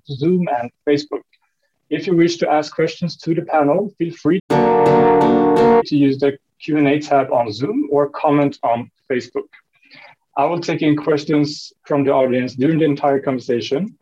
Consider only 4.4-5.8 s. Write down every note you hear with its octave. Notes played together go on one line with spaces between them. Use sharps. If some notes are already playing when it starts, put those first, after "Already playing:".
D3 F#3 A#3 D4
D3 F#3 A#3 D4
A#3 D4 F#4
A#3 D4 F#4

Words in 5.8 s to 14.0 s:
to use the Q&A tab on Zoom or comment on Facebook. I will take in questions from the audience during the entire conversation.